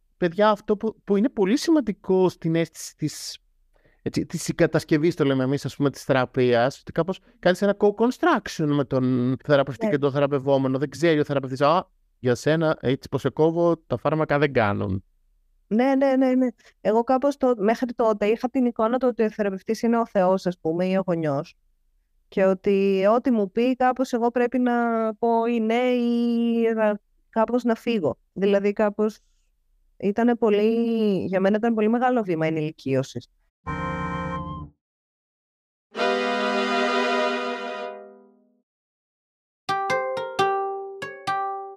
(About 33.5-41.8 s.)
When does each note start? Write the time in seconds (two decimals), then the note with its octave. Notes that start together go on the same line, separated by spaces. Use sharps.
33.67 F#1 D#2 D3 F3 C4 A#4 C6
35.94 G#3 B3 G4 B4 D#5 F5
39.69 G4
39.90 C5
40.17 A#4
40.39 G4
41.02 C#5
41.27 G4